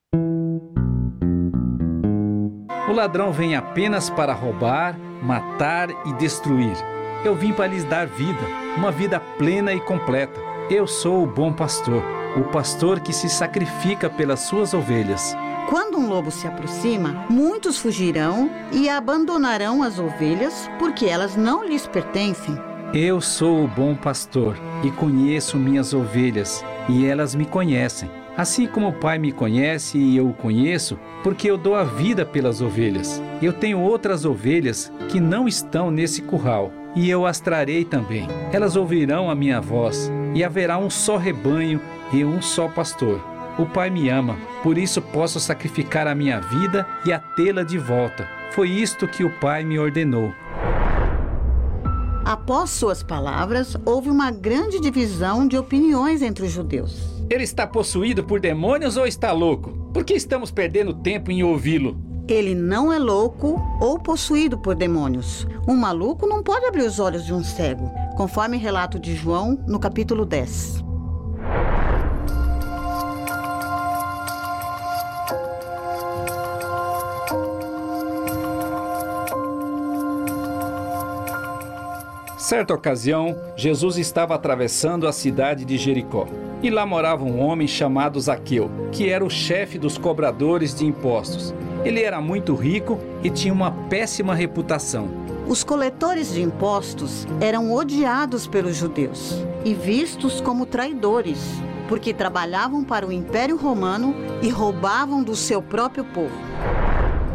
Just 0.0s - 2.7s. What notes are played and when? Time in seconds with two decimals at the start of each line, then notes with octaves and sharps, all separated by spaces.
0.13 E3
0.77 B1
1.22 F2
1.54 B1
1.80 E2
2.04 G#2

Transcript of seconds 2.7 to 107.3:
O ladrão vem apenas para roubar, matar e destruir. Eu vim para lhes dar vida, uma vida plena e completa. Eu sou o bom pastor, o pastor que se sacrifica pelas suas ovelhas. Quando um lobo se aproxima, muitos fugirão e abandonarão as ovelhas porque elas não lhes pertencem. Eu sou o bom pastor e conheço minhas ovelhas, e elas me conhecem. Assim como o Pai me conhece e eu o conheço, porque eu dou a vida pelas ovelhas. Eu tenho outras ovelhas que não estão nesse curral, e eu as trarei também. Elas ouvirão a minha voz, e haverá um só rebanho e um só pastor. O Pai me ama, por isso posso sacrificar a minha vida e a tê-la de volta. Foi isto que o Pai me ordenou. Após suas palavras, houve uma grande divisão de opiniões entre os judeus. Ele está possuído por demônios ou está louco? Por que estamos perdendo tempo em ouvi-lo? Ele não é louco ou possuído por demônios. Um maluco não pode abrir os olhos de um cego, conforme relato de João no capítulo 10. Certa ocasião, Jesus estava atravessando a cidade de Jericó. E lá morava um homem chamado Zaqueu, que era o chefe dos cobradores de impostos. Ele era muito rico e tinha uma péssima reputação. Os coletores de impostos eram odiados pelos judeus e vistos como traidores, porque trabalhavam para o Império Romano e roubavam do seu próprio povo.